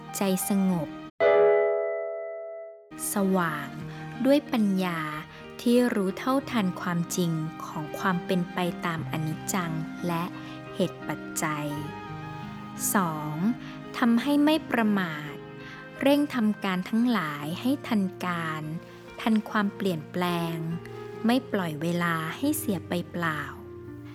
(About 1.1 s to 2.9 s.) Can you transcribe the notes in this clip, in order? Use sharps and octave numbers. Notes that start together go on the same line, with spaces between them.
G#4 B4 D5 E5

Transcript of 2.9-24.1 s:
สว่างด้วยปัญญาที่รู้เท่าทันความจริงของความเป็นไปตามอนิจจังและเหตุปัจจัย 2. ทำให้ไม่ประมาทเร่งทำการทั้งหลายให้ทันการทันความเปลี่ยนแปลงไม่ปล่อยเวลาให้เสียไปเปล่า